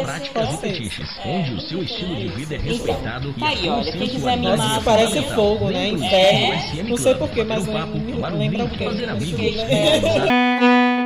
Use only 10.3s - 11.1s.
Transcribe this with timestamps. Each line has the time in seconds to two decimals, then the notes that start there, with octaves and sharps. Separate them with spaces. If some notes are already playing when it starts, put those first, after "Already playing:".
Already playing: B3
10.60 B3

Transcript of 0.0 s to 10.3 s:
práticas e fetiches, onde o seu estilo de vida é então, respeitado e aí, é olha, quem quiser me parece fogo, né? Inferno. Não sei porquê, mas não me o.